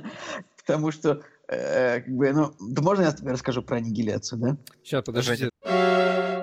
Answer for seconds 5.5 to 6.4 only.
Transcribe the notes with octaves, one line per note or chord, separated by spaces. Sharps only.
F#3 G4 C#5 E5 F5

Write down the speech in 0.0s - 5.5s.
Потому что, э, как бы, ну, да можно я тебе расскажу про аннигиляцию, да? Сейчас, подождите.